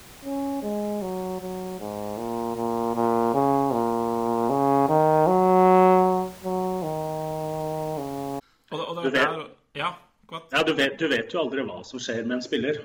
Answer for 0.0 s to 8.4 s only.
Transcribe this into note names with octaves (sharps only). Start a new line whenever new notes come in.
C#4
G#3
F#3
F#3
G#2
A#2
A#2
A#2
C#3
A#2
C#3
D#3
F#3
F#3
D#3
C#3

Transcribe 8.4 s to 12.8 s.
Og det, og det, du vet, der, ja, Ja, du vet, du vet jo aldri hva som skjer med en spiller.